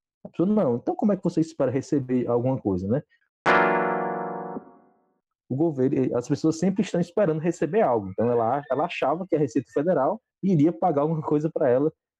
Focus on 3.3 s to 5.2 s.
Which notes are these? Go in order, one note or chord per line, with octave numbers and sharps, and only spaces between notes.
E3 F#3 A#3 D4 E4 F4